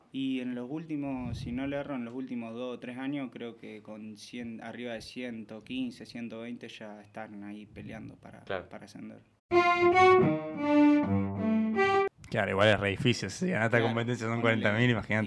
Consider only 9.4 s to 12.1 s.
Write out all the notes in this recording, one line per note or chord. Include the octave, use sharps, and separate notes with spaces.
F4
F#4
D#3
D4
G2
A3
G4